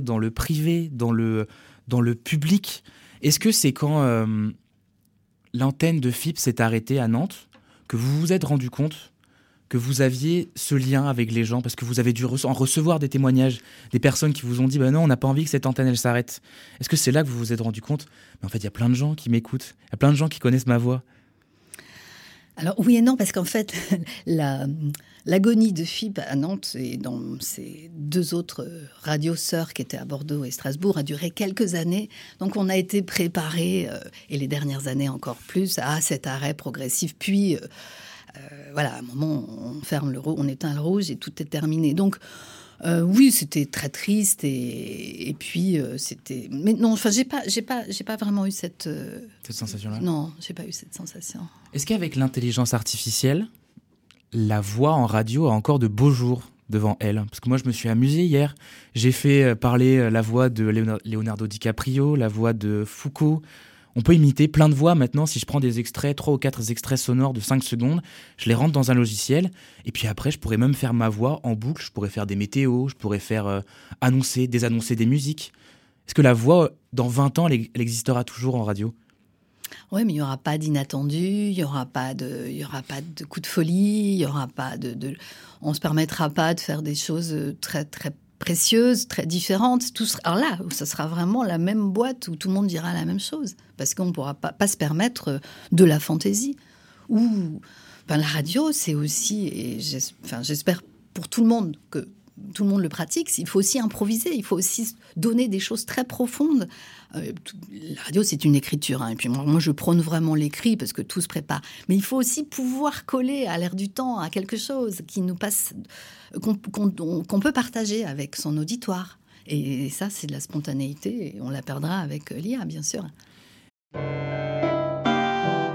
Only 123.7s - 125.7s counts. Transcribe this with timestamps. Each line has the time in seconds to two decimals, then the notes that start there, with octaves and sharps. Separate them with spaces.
123.94 G1 C#2 D3
124.32 D#5 G5
124.63 E4 B5
125.05 A#3 D#4 G4 F5 B5 C6 A#6
125.43 D3 E3 F#3